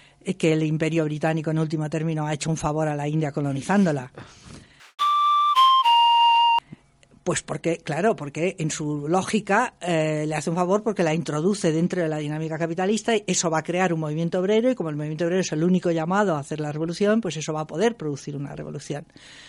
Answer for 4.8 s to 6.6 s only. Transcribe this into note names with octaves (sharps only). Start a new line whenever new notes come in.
D6
C6
A#5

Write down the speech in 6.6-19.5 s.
Pues porque, claro, porque en su lógica eh, le hace un favor porque la introduce dentro de la dinámica capitalista y eso va a crear un movimiento obrero y como el movimiento obrero es el único llamado a hacer la revolución, pues eso va a poder producir una revolución.